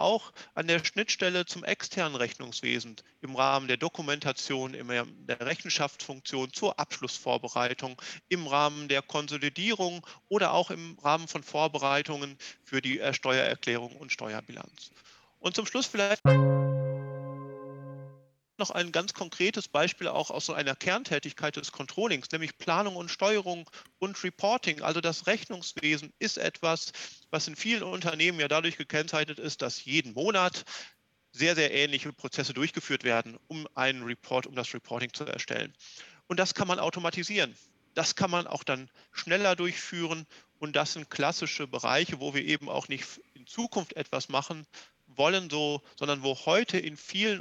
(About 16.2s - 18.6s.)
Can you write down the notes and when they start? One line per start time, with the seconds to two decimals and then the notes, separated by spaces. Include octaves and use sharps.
16.25 C#3 C5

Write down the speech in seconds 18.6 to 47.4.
noch ein ganz konkretes Beispiel auch aus so einer Kerntätigkeit des Controllings, nämlich Planung und Steuerung und Reporting. Also das Rechnungswesen ist etwas, was in vielen Unternehmen ja dadurch gekennzeichnet ist, dass jeden Monat sehr, sehr ähnliche Prozesse durchgeführt werden, um einen Report, um das Reporting zu erstellen. Und das kann man automatisieren. Das kann man auch dann schneller durchführen. Und das sind klassische Bereiche, wo wir eben auch nicht in Zukunft etwas machen wollen, so, sondern wo heute in vielen